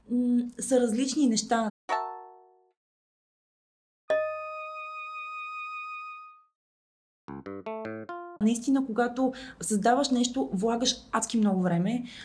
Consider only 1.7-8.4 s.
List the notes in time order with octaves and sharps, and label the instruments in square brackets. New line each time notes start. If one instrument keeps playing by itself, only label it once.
[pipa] F#4 A#4 E5 A5
[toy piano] D#5 [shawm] D#6
[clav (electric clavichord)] C#2
G2
A3
A2
F4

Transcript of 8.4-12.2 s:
Наистина, когато създаваш нещо, влагаш адски много време,